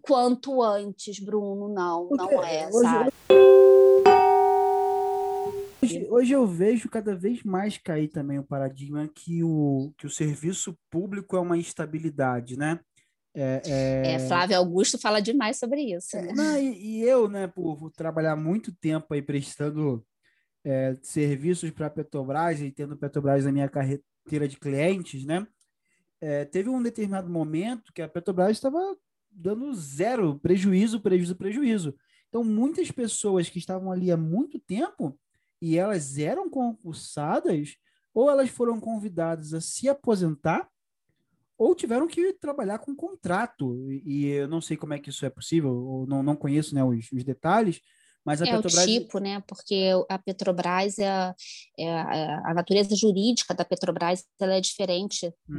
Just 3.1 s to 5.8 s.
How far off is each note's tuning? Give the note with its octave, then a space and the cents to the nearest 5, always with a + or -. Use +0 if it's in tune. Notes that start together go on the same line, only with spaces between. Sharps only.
G4 -20 C5 +0
G4 +25 F#5 +20 A#5 +0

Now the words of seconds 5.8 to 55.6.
Hoje, hoje eu vejo cada vez mais cair também o paradigma que o que o serviço público é uma instabilidade, né? É, é... é, Flávio Augusto fala demais sobre isso. É, né? Não, e, e, eu, né, por trabalhar muito tempo aí prestando é, serviços para a Petrobras e tendo Petrobras na minha carreira de clientes, né? É, teve um determinado momento que a Petrobras estava dando zero prejuízo, prejuízo, prejuízo. Então, muitas pessoas que estavam ali há muito tempo e elas eram concursadas ou elas foram convidadas a se aposentar ou tiveram que trabalhar com contrato. E, eu não sei como é que isso é possível, ou não, não conheço né, os, os detalhes, mas a é Petrobras... o tipo, né? Porque a Petrobras é a, é a, a natureza jurídica da Petrobras ela é diferente uhum.